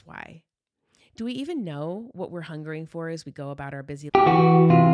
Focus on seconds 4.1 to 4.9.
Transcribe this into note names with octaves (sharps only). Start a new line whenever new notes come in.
G4
E3 F#4
C3 F4